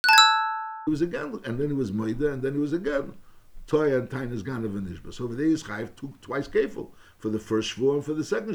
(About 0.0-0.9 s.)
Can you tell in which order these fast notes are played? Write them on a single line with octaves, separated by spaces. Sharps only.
F#6 A5 G#6 E6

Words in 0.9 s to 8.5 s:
was again, and then he was Moida, and then he was again Toy and Tainas Ganav and Nishba. So over there, Yischayev took twice careful for the first shvur and for the second